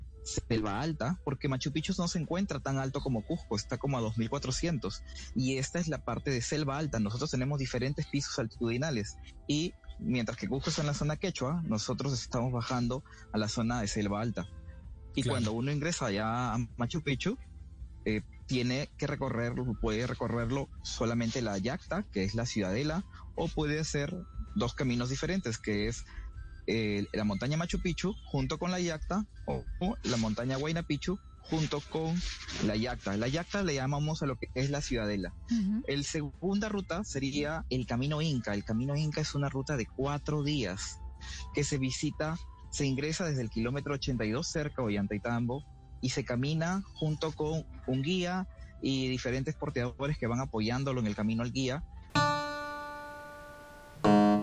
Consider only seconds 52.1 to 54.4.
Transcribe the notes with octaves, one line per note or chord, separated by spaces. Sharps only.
D4
G#2